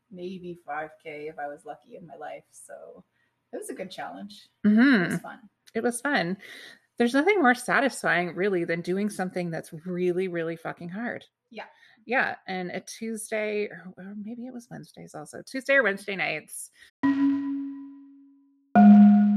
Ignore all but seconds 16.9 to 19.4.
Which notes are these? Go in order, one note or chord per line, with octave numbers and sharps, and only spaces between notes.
C#4
G#3